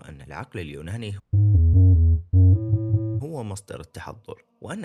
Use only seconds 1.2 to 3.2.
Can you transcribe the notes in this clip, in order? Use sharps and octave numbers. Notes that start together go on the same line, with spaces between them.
G#2
E2
F#2
E2
F#2
A2
A2
A2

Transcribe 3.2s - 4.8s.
هو مصدر التحضر وأن